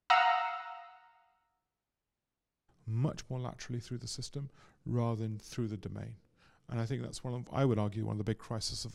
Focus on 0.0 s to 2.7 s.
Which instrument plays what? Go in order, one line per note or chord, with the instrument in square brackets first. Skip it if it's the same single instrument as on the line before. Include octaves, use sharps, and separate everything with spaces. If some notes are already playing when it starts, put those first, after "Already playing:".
[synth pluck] F5 F#5 A#5 D#6 E6